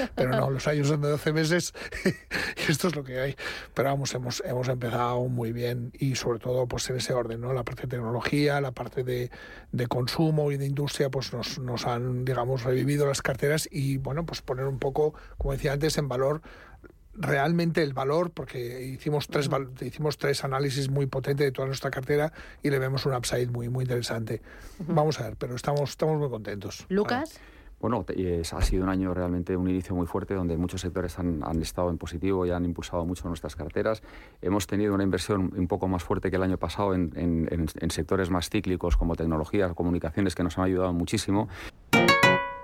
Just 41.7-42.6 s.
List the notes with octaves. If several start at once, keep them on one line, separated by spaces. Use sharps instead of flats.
D#2 C#3 F3 A#4
C#5
F#2 C#3 F#3 B4